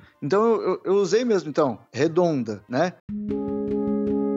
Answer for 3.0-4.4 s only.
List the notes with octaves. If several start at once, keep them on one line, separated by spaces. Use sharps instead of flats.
G#3
C#4 G#4
G#3
C#4 G#4
G#3
C#4 G#4